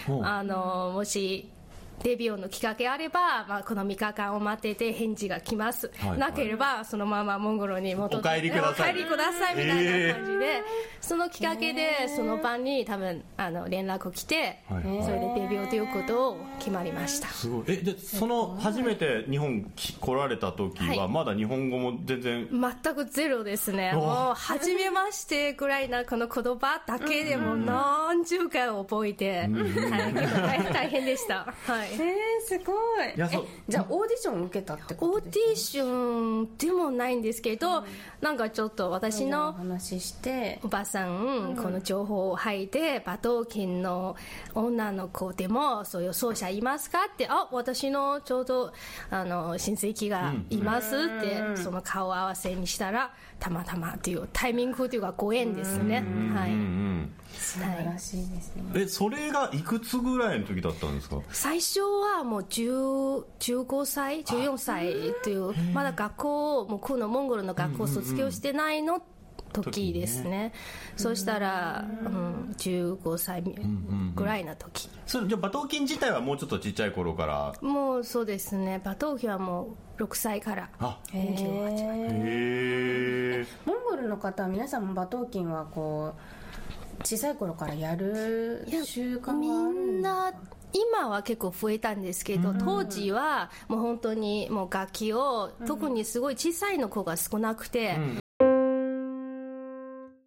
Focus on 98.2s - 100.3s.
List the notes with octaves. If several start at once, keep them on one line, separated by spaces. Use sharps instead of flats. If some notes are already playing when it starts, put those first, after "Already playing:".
C4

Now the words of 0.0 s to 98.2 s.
あのもし デビューのきっかけあれば、まあ、この3日間を待ってて返事が来ます、はいはい、なければそのままモンゴルに戻ってお帰りください。お帰りくださいみたいな感じで、えー、そのきっかけでその晩に多分あの連絡来て、はい、それでデビューということを決まりました。すごい。えでその初めて日本来られた時はまだ日本語も全然、全くゼロですね。もう初めましてぐらいなこの言葉だけでも何十回覚えて、はい、大変でした。はいえー、すごい。いやじゃあオーディション受けたってことオーディションでもないんですけど、うん、なんかちょっと私の話して。おばさん、うん、この情報を吐いて馬頭琴の女の子でもそういう奏者いますかってあ私のちょうどあの親戚がいますって、うん、その顔合わせにしたらたまたまっていうタイミングというかご縁ですね、はい、素晴らしいですね、えそれがいくつぐらいの時だったんですか？最初はもう15歳14歳というまだ学校もうこのモンゴルの学校卒業してないの、時ですね、ね、そしたら、うん、15歳ぐらいの時、うんうん、それじゃ馬頭琴自体はもうちょっとちっちゃい頃から？もうそうですね。馬頭琴はもう6歳から。勉強を始めてモンゴルの方は皆さんも馬頭琴はこう小さい頃からやる習慣があるみんな今は結構増えたんですけど、当時はもう本当にもう楽器を、特にすごい小さいの子が少なくて、